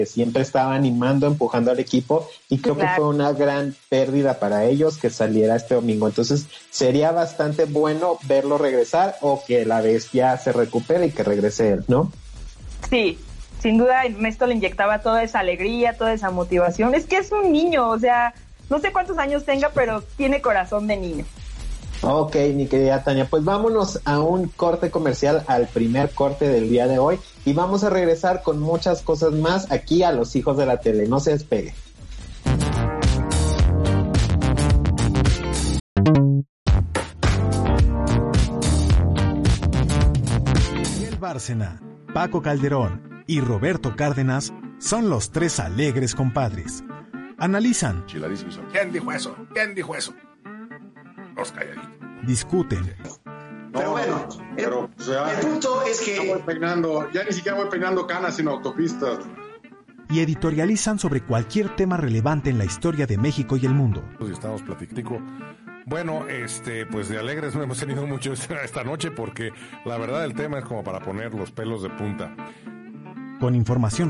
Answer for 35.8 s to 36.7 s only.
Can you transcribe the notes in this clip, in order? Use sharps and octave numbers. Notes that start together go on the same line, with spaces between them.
G2
D#3
C#3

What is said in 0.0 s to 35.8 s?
siempre estaba animando, empujando al equipo y creo que fue una gran pérdida para ellos que saliera este domingo. Entonces sería bastante bueno verlo regresar o que la bestia se recupere y que regrese él, ¿no? Sí, sin duda Ernesto le inyectaba toda esa alegría, toda esa motivación. Es que es un niño, o sea, no sé cuántos años tenga, pero tiene corazón de niño. Ok, mi querida Tania, pues vámonos a un corte comercial, al primer corte del día de hoy y vamos a regresar con muchas cosas más aquí a los hijos de la tele. No se despegue.